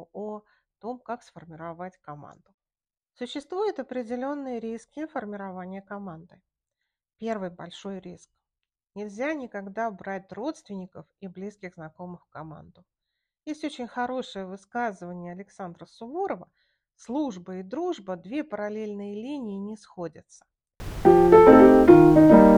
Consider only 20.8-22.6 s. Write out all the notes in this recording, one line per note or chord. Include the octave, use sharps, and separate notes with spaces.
F3 G4
A4
A3 C4 D#4
A4
G4
D#3 F4
D#4
G3 A#3 D#4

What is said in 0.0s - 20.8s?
о том, как сформировать команду. Существуют определенные риски формирования команды. Первый большой риск. Нельзя никогда брать родственников и близких знакомых в команду. Есть очень хорошее высказывание Александра Суворова «Служба и дружба– две параллельные линии не сходятся».